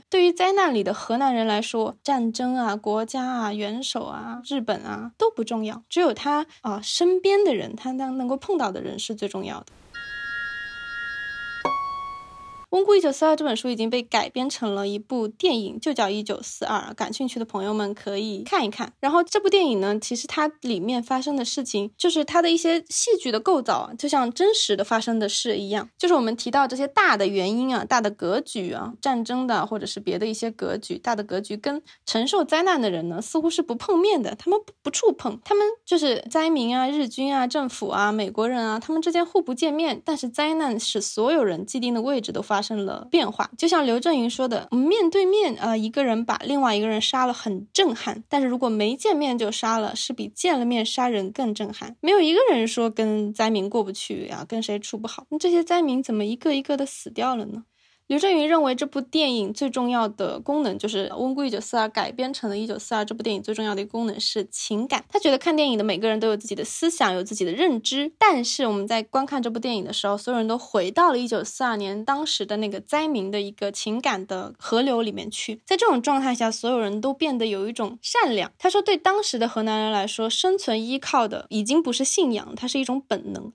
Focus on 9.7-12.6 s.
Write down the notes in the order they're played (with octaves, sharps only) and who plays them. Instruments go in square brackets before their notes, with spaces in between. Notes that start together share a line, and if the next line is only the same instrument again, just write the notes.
[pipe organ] F6 G#6 A#6
[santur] C#6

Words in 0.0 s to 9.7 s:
对于灾难里的河南人来说，战争啊、国家啊、元首啊、日本啊都不重要，只有他啊身边的人，他能能够碰到的人是最重要的。